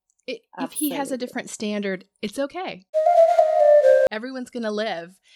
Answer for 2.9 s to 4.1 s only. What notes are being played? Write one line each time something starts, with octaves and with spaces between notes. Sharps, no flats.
D#5
F5
E5
F5
D#5
D5
C5